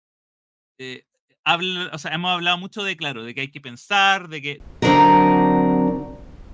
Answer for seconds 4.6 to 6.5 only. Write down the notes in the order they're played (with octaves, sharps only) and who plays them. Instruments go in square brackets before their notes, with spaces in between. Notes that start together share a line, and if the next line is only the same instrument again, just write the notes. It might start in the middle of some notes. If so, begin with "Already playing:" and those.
[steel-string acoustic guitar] D3 F#3 C4 D4 D#4 A#4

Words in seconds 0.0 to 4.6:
eh, habla, o sea, hemos hablado mucho de, claro, de que hay que pensar, de que,